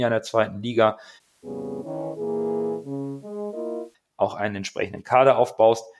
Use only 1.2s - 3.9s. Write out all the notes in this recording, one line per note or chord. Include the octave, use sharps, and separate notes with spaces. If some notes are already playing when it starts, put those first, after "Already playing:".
F2 A2 C#3 G3 B3 G#4
D#3 E3 C#4
A#2 E3 A#3 G#4
C#3
G#3
A#3 E4 F4 A#4 D#5